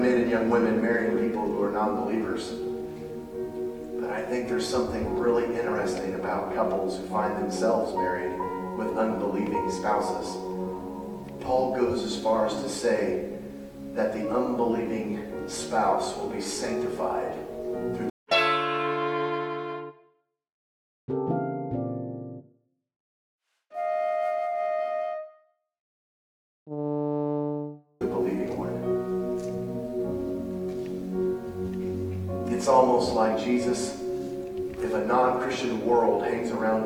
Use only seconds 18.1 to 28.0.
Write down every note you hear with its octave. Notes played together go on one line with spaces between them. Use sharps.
D3 A3 F4 C#5 E5
C#3 C4 G4 A4 A#4
C#3 E3 A#3 D4 E4 F5
A#2 C4 D5
D#5 F5
D#5
D3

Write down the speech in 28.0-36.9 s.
the believing one. It's almost like Jesus, if a non-Christian world hangs around